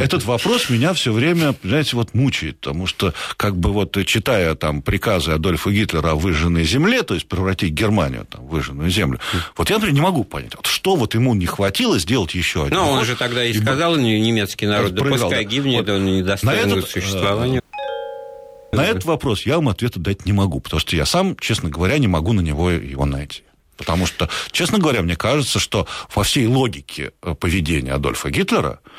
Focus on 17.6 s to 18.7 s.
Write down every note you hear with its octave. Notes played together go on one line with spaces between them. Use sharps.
A#4 C5 C#5 G#5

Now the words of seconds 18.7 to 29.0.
На этот вопрос я вам ответа дать не могу, потому что я сам, честно говоря, не могу на него его найти. Потому что, честно говоря, мне кажется, что во всей логике э, поведения Адольфа Гитлера